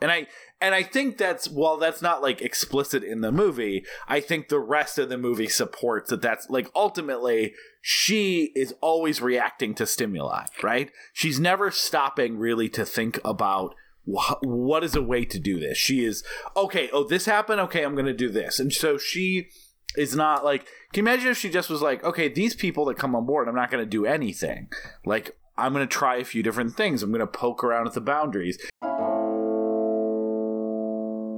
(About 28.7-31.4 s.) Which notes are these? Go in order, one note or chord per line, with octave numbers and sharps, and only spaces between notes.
C#4 E4 F5 B5
A2 A3 C4